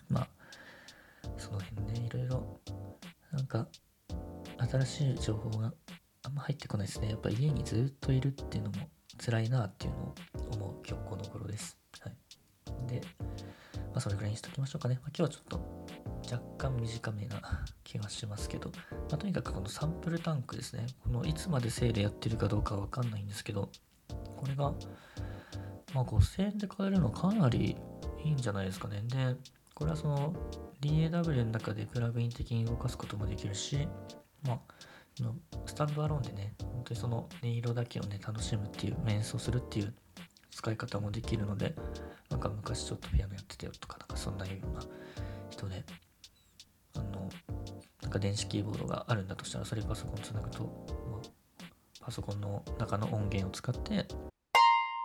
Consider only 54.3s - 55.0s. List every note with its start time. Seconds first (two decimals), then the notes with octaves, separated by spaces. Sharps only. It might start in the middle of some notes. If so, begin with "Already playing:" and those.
54.55 A#5 C6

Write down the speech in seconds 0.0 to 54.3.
その辺ね、いろいろ、なんか、新しい情報があんま入ってこないですね。やっぱ家にずっといるっていうのも辛いなっていうのを思う今日この頃です。はい。で、まあ、それぐらいにしときましょうかね。まあ、今日はちょっと若干短めな気がしますけど、まあ、とにかくこのサンプルタンクですね。このいつまでセールやってるかどうかわかんないんですけど、これが、まあ、5000円で買えるのはかなり いいんじゃないですかね。で、これはその DAW の中でプラグイン的に動かすこともできるし、まあ、スタンドアローンでね、本当にその音色だけをね、楽しむっていう、演奏するっていう使い方もできるので、なんか昔ちょっとピアノやってたよとか、なんかそんなような人で、あの、なんか電子キーボードがあるんだとしたら、それパソコンつなぐと、まあ、パソコンの中の音源を使って